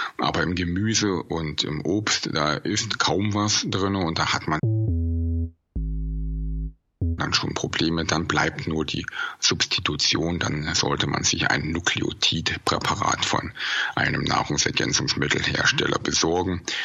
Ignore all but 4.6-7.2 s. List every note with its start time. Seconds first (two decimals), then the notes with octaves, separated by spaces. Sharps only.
4.63 A2
4.88 E2
5.76 G#1
7.02 E2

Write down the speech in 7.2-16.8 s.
dann schon Probleme. Dann bleibt nur die Substitution. Dann sollte man sich ein Nukleotidpräparat von einem Nahrungsergänzungsmittelhersteller besorgen